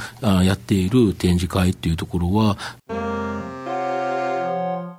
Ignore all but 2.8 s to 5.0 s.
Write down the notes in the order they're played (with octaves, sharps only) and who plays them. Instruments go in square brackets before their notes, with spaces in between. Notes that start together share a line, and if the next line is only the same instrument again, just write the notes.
[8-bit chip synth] F2 F#3 G#3 [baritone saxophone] C3 [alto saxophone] A#3
[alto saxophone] F4 [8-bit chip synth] C#5 F#5 C6
[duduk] F3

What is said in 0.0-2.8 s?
あやっている展示会っていうところは